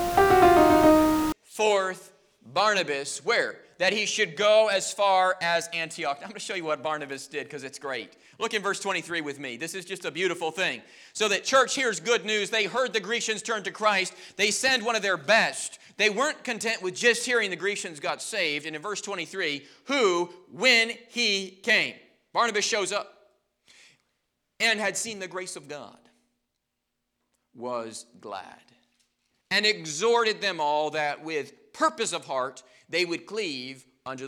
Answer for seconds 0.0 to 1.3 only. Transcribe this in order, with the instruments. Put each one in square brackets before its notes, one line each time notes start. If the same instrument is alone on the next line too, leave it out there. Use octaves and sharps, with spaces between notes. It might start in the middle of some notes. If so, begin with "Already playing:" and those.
Already playing: [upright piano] F4
G4
F#4
F4
D#4
D#4
D#4